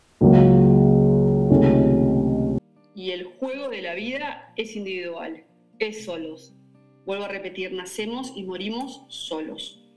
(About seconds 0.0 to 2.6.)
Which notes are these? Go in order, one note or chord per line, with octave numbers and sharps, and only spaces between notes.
C#2 C#3 F#3 A#3
C#2 C3 D#3 A3 C#4